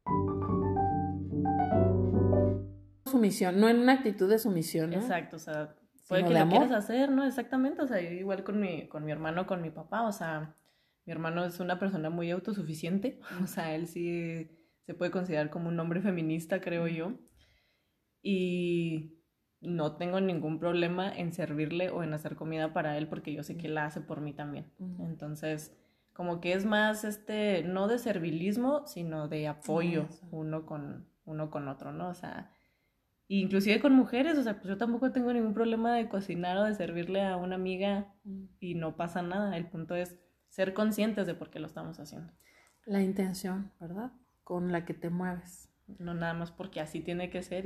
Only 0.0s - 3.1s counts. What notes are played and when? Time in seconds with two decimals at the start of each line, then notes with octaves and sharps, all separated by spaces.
0.07 G1 F#2 D3 G3 B5
0.28 D6
0.42 D6
0.48 G1 F#2 D3 G3 C#6
0.62 A5
0.76 G5
0.89 F#2 D3 A3
1.31 F#2 D3 A3
1.45 G5
1.59 F#5
1.71 G1 G2 F#3 B3 E5
2.12 G1 G2 F#3 B3
2.32 D5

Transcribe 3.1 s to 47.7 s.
sumisión, no en una actitud de sumisión, ¿no? Exacto, o sea, puede que lo quieras hacer, ¿no? Exactamente, o sea, igual con mi, con mi hermano, con mi papá, o sea, mi hermano es una persona muy autosuficiente, o sea, él sí se puede considerar como un hombre feminista, creo yo. Y no tengo ningún problema en servirle o en hacer comida para él porque yo sé que la hace por mí también. Entonces, como que es más este, no de servilismo, sino de apoyo uno con uno con otro, ¿no? O sea, inclusive con mujeres, o sea, pues yo tampoco tengo ningún problema de cocinar o de servirle a una amiga y no pasa nada. El punto es ser conscientes de por qué lo estamos haciendo. La intención, ¿verdad? Con la que te mueves. No nada más porque así tiene que ser